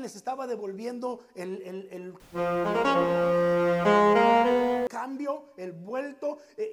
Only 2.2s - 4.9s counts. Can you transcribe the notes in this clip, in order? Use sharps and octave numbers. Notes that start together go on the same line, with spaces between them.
F3
G#3
A#3
C#4
F3
G#3
A#3
B3